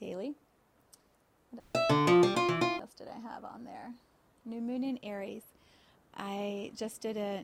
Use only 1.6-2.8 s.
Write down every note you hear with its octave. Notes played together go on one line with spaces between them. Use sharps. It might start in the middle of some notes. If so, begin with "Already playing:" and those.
E5
D3
F3
G3
F4
E3
F4